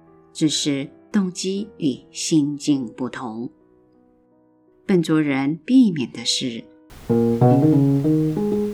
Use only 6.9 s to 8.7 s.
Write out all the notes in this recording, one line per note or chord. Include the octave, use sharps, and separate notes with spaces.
A#2
B2
C#3
D#3
C#3
D#3
G#3
G#3